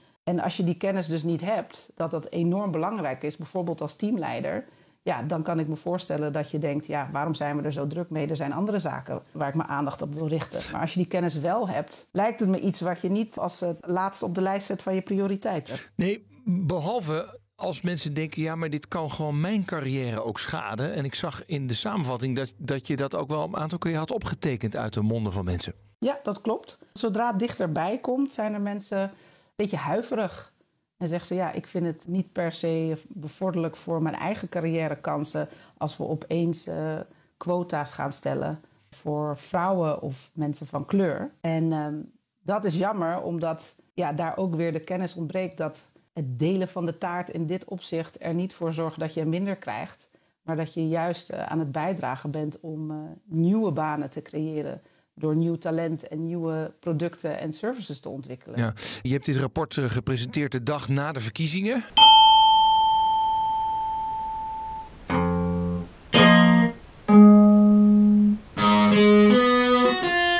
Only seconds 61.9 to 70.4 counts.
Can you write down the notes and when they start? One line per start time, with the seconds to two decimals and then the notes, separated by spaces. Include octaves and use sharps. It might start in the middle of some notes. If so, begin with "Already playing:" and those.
61.97 A5 G7
65.10 F2
66.14 F3 A#3 D#5 C6
67.08 G#3
68.57 G#2
68.92 G#3
69.30 B3
69.86 F#4
70.03 F4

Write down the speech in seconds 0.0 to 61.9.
En als je die kennis dus niet hebt, dat dat enorm belangrijk is, bijvoorbeeld als teamleider, ja, dan kan ik me voorstellen dat je denkt, ja, waarom zijn we er zo druk mee? Er zijn andere zaken waar ik mijn aandacht op wil richten. Maar als je die kennis wel hebt, lijkt het me iets wat je niet als eh, laatste op de lijst zet van je prioriteiten. Nee, behalve als mensen denken, ja, maar dit kan gewoon mijn carrière ook schaden. En ik zag in de samenvatting dat, dat je dat ook wel een aantal keer had opgetekend uit de monden van mensen. Ja, dat klopt. Zodra het dichterbij komt, zijn er mensen een beetje huiverig. En zeggen ze, ja, ik vind het niet per se bevorderlijk voor mijn eigen carrièrekansen als we opeens eh, quota's gaan stellen voor vrouwen of mensen van kleur. En ehm, dat is jammer, omdat ja, daar ook weer de kennis ontbreekt dat het delen van de taart in dit opzicht er niet voor zorgt dat je minder krijgt, maar dat je juist eh, aan het bijdragen bent om eh, nieuwe banen te creëren door nieuw talent en nieuwe producten en services te ontwikkelen. Ja. Je hebt dit rapport eh, gepresenteerd de dag na de verkiezingen.